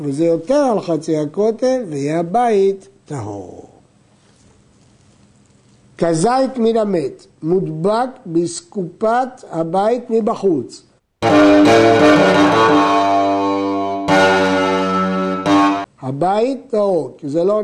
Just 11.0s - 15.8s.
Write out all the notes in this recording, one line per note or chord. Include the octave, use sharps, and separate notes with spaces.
A2
G2
A2
G2
F#2
G2
B2
A2
G2
F#2
G2